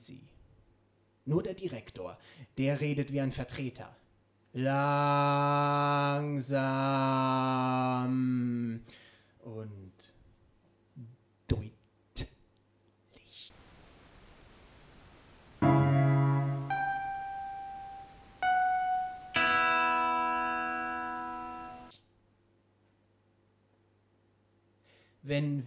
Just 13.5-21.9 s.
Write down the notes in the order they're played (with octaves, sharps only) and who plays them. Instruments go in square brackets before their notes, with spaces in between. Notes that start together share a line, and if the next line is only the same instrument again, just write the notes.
[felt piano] C#3 E4 F5
[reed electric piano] G5
F#5
[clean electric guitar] B3 E4